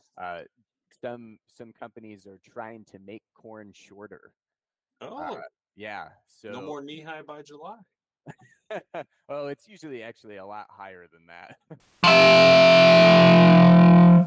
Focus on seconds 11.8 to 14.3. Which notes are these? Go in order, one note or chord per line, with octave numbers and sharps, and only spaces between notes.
F3 E5